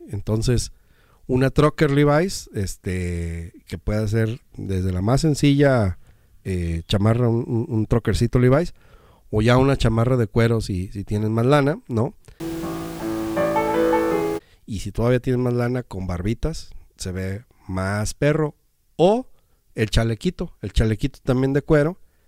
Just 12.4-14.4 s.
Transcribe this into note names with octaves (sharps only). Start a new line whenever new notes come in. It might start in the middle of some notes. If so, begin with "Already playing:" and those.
Already playing: D2 E3
A1
A2
A1 D5
A4
A4
A2 B4
A4
A1 G#4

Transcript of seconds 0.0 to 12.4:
Entonces, una Trucker Levi's, este, que puede ser desde la más sencilla eh, chamarra, un, un, Levi's, o ya una chamarra de cuero si, si tienes más lana, ¿no?